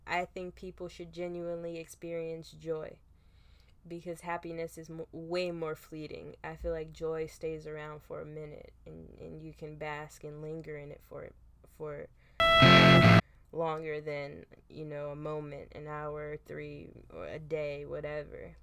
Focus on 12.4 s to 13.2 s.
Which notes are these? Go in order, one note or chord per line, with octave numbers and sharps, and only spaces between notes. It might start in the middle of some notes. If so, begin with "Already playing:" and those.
Already playing: E5
C3 F3 A3
A2 F3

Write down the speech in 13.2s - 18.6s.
longer than, you know, a moment, an hour, three, or a day, whatever.